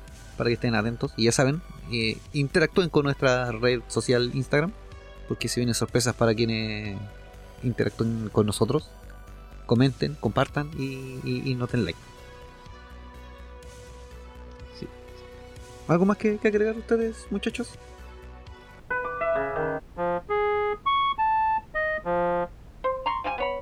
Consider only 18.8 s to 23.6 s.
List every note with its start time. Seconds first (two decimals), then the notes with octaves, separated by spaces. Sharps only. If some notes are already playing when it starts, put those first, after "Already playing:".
18.90 B4
19.04 D6
19.21 E5
19.35 C#3
19.56 D#3
19.97 F3
20.30 G#4
20.86 C#6
21.19 A5
21.75 D#5
22.05 F3
22.84 C5
23.06 A#5 C6 C#6
23.24 F3 G3 F4 G#5
23.38 B3 C#5 B5